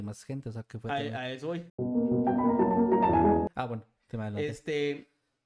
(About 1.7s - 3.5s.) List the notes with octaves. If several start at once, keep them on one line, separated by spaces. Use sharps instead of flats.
B2
A#3
B2
B2 G5
B5
A#3
A#5
F#3 A5
A5
A#3
F#3 A#5
A5
E2
G#5
G#3 G#5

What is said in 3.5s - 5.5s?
Ah, bueno, te me adelanté. Este,